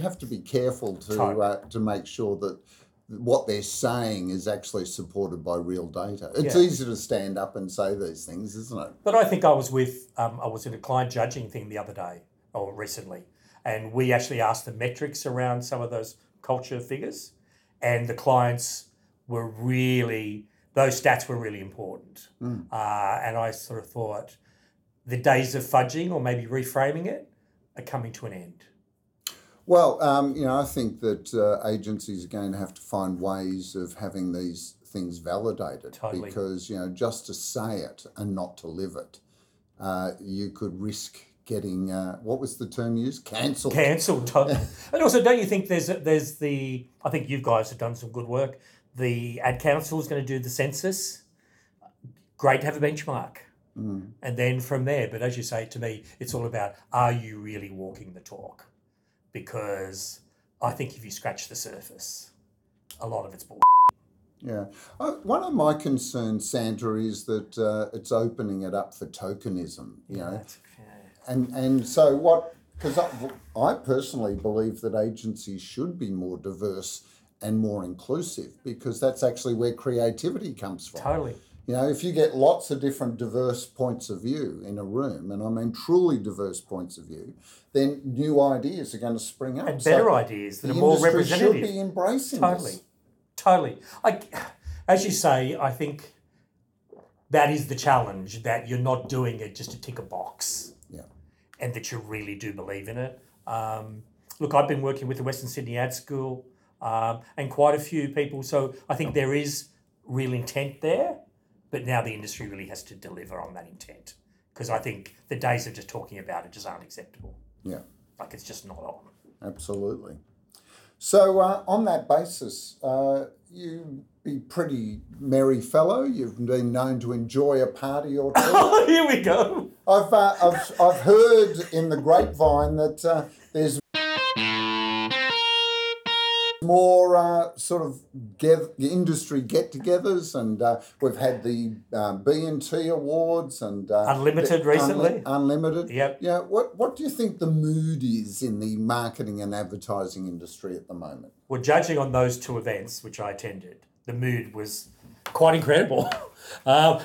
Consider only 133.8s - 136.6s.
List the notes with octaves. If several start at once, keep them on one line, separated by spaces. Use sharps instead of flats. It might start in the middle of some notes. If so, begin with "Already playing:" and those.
D#4
C5
A2
C4
A#4
A#4